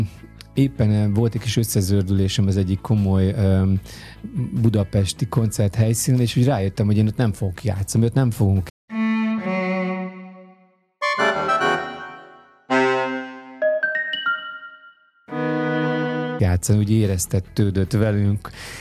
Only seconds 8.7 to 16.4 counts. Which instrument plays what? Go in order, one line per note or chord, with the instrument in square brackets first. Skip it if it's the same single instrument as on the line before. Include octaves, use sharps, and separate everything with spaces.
[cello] A3
F#3
[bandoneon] D5 C6 C#6
C#3 G3 A3 D5 F#6
D#2 G3
E5 G5 E6
E2 C#3 F#4 G5 F#6
[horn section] C3
[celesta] D#5
G6
A#6
F#7
F6
[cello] D#3 [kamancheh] B3